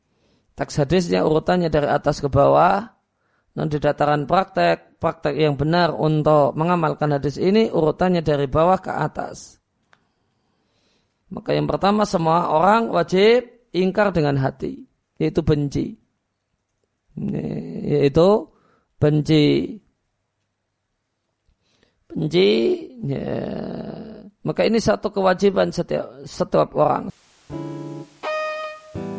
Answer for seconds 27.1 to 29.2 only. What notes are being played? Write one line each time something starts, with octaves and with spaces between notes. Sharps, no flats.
D3 F3 G#3 C#4 E4
D#5
A2 E3 G3 B3